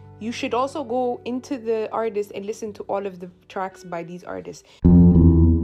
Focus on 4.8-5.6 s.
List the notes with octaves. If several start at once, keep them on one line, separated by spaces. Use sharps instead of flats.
F2
E2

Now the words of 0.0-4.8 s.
you should also go into the artist and listen to all of the tracks by these artists